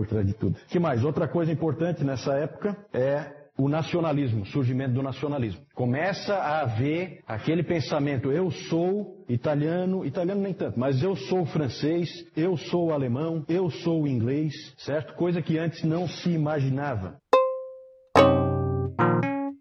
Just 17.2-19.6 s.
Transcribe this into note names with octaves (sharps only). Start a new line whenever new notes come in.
C5
F#2 C3 C4 D#4 G4 C#5
A#2 D#3 F3
C#4